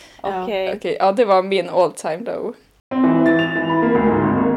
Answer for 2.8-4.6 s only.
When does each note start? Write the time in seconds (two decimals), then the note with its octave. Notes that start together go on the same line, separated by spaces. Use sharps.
2.91 C4
3.03 E3
3.26 A6
3.39 F7
3.56 E3
3.69 B5
3.82 A#3
3.94 D2
4.06 G#2
4.22 G#1
4.36 A#3